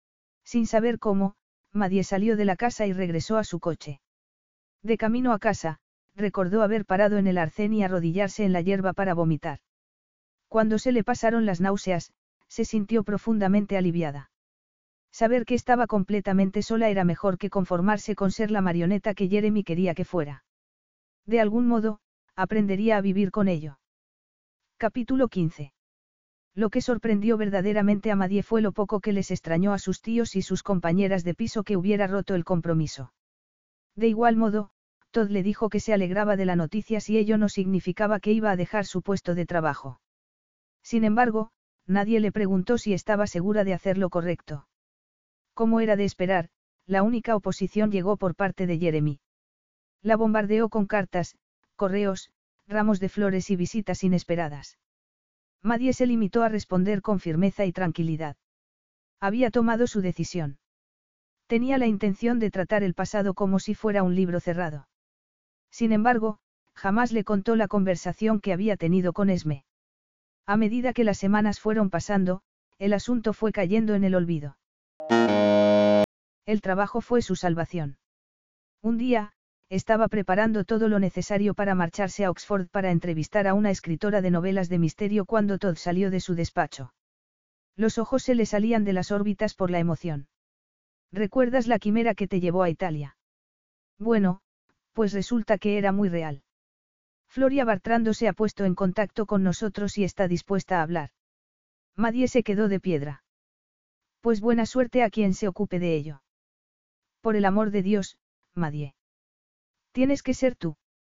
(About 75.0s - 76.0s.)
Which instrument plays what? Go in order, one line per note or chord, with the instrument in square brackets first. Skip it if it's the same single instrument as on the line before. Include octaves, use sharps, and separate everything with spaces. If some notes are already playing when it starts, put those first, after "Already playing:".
Already playing: [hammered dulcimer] D#3
[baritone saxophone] A#2 [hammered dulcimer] G#3
[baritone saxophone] G#2 [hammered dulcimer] D#4
[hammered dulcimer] D#4
D#4
D#3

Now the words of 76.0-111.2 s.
El trabajo fue su salvación. Un día, estaba preparando todo lo necesario para marcharse a Oxford para entrevistar a una escritora de novelas de misterio cuando Todd salió de su despacho. Los ojos se le salían de las órbitas por la emoción. ¿Recuerdas la quimera que te llevó a Italia? Bueno, pues resulta que era muy real. Floria Bartrando se ha puesto en contacto con nosotros y está dispuesta a hablar. Madie se quedó de piedra. Pues buena suerte a quien se ocupe de ello. Por el amor de Dios, Madie. Tienes que ser tú.